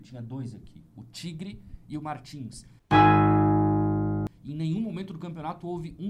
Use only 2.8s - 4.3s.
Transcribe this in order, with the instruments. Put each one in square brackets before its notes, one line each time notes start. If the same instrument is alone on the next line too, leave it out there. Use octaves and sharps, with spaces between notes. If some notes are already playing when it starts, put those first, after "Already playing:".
[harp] G#1 G#5 B5 E6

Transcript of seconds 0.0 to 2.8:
tinha dois aqui, o Tigre e o Martins.